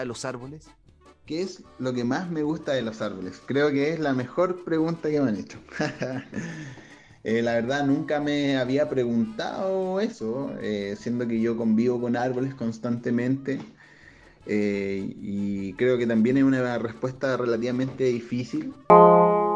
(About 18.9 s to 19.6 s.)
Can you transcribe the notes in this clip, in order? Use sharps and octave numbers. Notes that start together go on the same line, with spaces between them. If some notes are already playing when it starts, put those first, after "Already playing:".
Already playing: F3 G#3